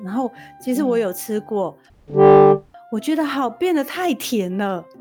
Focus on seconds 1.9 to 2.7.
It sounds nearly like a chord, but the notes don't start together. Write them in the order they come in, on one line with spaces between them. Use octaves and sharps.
D3 G3 G4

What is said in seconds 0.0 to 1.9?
然后其实我有吃过。